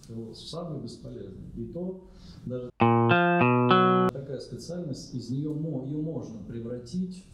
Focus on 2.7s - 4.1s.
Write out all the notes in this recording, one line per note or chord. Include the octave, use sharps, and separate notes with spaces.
A#2
F3
B2
F#3